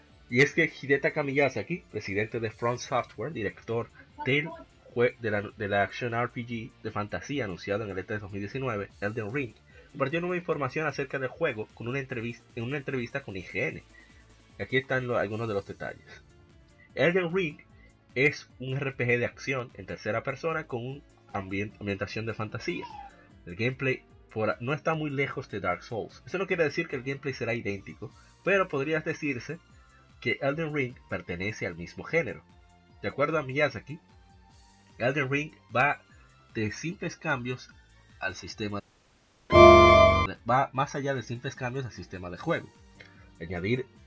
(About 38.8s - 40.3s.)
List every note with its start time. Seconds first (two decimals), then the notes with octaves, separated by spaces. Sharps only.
39.52 F#1 C#2 F4 D#5 E5 C6 D6